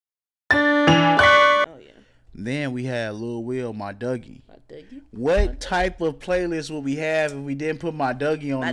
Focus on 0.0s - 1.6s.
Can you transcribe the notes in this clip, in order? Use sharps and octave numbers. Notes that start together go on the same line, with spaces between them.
D4 A6
E3 F7
D5 C#6 F#6 B6